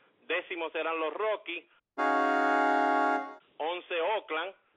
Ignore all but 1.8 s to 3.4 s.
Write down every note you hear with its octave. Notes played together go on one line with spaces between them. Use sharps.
C#4 D#4 F#4 G#4 F5